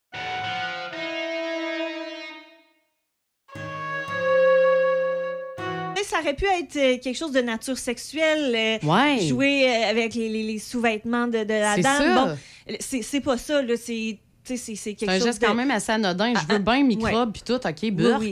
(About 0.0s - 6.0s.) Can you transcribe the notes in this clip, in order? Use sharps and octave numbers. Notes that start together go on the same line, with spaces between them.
D#2 A2 F#5
F3
D#4 E4
D#3 C#5
F3
E3 F#4